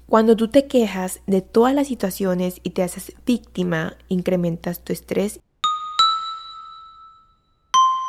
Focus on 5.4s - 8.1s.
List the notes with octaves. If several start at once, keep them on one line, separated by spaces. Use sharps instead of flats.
D#6
E6
C6